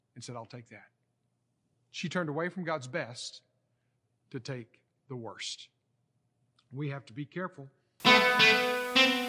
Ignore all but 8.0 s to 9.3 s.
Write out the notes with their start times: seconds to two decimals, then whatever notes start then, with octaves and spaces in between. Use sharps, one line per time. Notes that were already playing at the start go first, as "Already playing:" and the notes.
8.06 A3 B3
8.40 A3
8.96 C4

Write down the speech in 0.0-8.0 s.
and said, I'll take that. She turned away from God's best to take the worst. We have to be careful